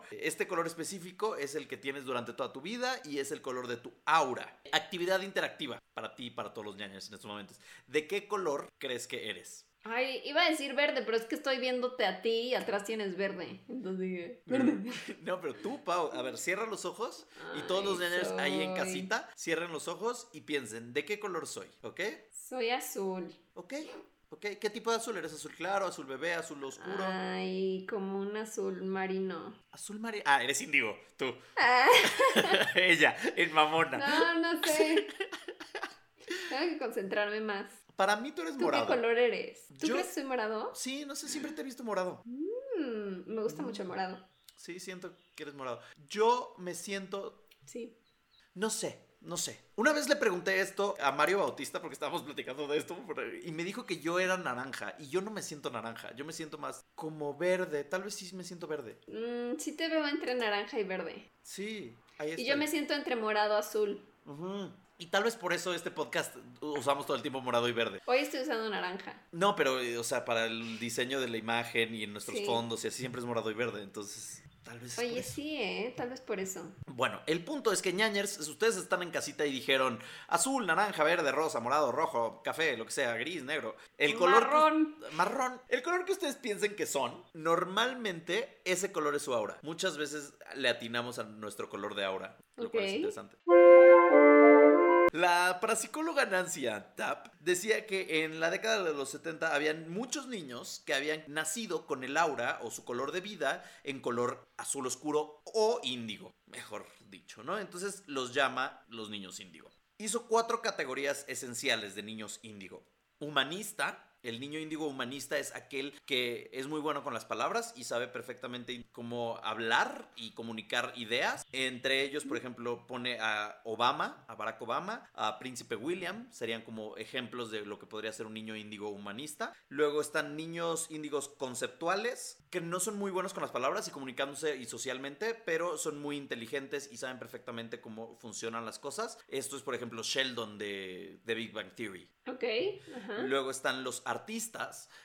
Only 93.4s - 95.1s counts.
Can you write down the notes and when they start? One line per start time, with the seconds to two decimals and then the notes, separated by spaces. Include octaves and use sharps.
93.46 F4 C6
93.50 C5
93.77 G5
93.94 A5
94.08 D4 A4 C5 G5
94.40 F5
94.71 F4 C5
94.87 B5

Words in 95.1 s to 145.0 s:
La parapsicóloga Nancy Tapp decía que en la década de los 70 habían muchos niños que habían nacido con el aura o su color de vida en color azul oscuro o índigo, mejor dicho, ¿no? Entonces los llama los niños índigo. Hizo cuatro categorías esenciales de niños índigo. Humanista, el niño índigo humanista es aquel que es muy bueno con las palabras y sabe perfectamente cómo hablar y comunicar ideas. Entre ellos, por ejemplo, pone a Obama, a Barack Obama, a Príncipe William, serían como ejemplos de lo que podría ser un niño índigo humanista. Luego están niños índigos conceptuales, que no son muy buenos con las palabras y comunicándose y socialmente, pero son muy inteligentes y saben perfectamente cómo funcionan las cosas. Esto es, por ejemplo, Sheldon de, de Big Bang Theory. Ok. Luego están los artistas